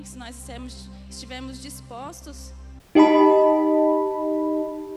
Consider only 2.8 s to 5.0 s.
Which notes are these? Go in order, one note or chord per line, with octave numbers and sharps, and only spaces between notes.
D#4 G4 D#5 A5 B5